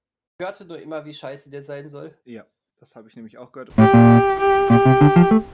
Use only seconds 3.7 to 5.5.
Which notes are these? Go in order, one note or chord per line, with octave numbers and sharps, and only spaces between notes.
A2 G4
A#2
G4
A#2 G4
C3
D3
F3
A3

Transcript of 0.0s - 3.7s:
hörte nur immer, wie scheiße der sein soll. Ja, das habe ich nämlich auch gehört.